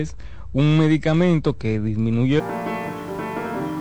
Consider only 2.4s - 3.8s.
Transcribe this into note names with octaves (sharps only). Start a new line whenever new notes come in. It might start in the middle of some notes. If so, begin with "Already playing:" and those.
Already playing: A#2 F3 G3 A#3
A3
A3
G2 D3 F3
G3
A3
A#3
A3
F2 C3 D#3 G3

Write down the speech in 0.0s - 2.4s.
es un medicamento que disminuye